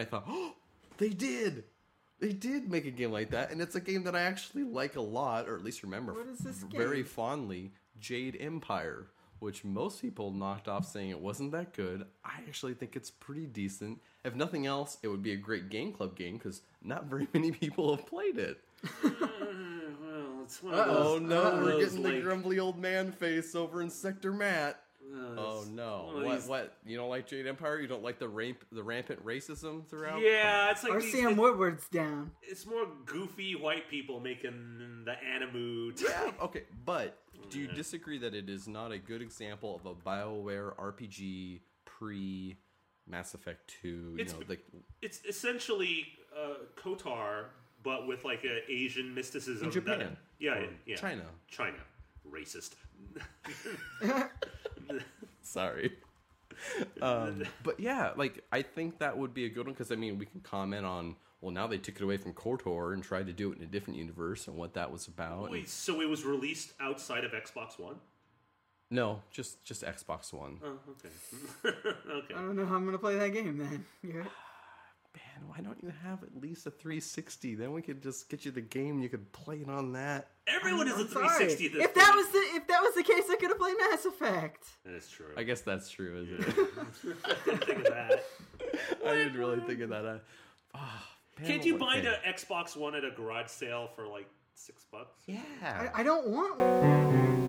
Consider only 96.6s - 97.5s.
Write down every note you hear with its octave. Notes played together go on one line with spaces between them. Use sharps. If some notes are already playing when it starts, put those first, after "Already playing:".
Already playing: F#3 B3 F#4 C5
D3
C3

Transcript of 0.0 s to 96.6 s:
I thought, oh, they did. They did make a game like that, and it's a game that I actually like a lot, or at least remember What is this very fondly. Jade Empire, which most people knocked off saying it wasn't that good. I actually think it's pretty decent. If nothing else, it would be a great game club game because not very many people have played it. Well, it's one of Oh no, we're those, getting the grumbly old man face over in Sector Matt. uh, Oh no! What? these- What? You don't like Jade Empire? You don't like the ramp, the rampant racism throughout? Yeah, it's like these, RCM it's, Woodward's down. it's more goofy white people making the animu. Yeah. Okay, but do you disagree that it is not a good example of a Bioware RPG pre Mass Effect Two? You It's- know, like It's essentially uh, KOTOR, but with like a Asian mysticism. In Japan. that- yeah, Or yeah, China. China, racist. Sorry. Um, but yeah, like I think that would be a good one because I mean we can comment on well now they took it away from KOTOR and tried to do it in a different universe and what that was about. and- Wait, so it was released outside of Xbox One? no, just just Xbox One. Oh, okay. okay. I don't know how I'm gonna play that game then. Yeah. Man, why don't you have at least a 360? Then we could just get you the game. You could play it on that. Everyone is a I'm sorry. 360 at this If that was the if that was the case, I could have played Mass Effect. That is true. I guess that's true, isn't it? I didn't think of that. I didn't really think of that. Uh, ah, man, Can't you buy an Xbox One at a garage sale for like six bucks? Yeah. I, I don't want